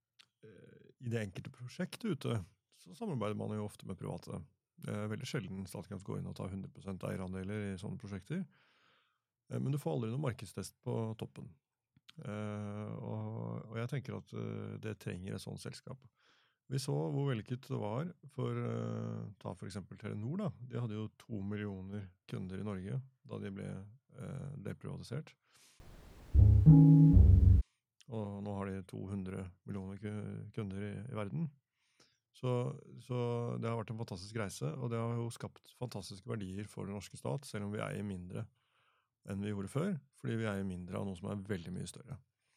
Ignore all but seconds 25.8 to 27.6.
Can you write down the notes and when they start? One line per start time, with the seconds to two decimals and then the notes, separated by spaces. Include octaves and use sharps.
26.34 D2 G#2
26.66 D#3 E3 G3 C#4
27.13 G1 C#2 F#2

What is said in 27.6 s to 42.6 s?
Og nå har de 200 millioner kunder i, i verden. Så, så det har vært en fantastisk reise, og det har jo skapt fantastiske verdier for den norske stat, selv om vi eier mindre enn vi gjorde før, fordi vi eier mindre av noe som er veldig mye større.